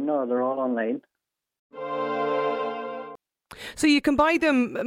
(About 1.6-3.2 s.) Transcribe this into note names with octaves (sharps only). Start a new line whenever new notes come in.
D3 A#3 C5 F5 G5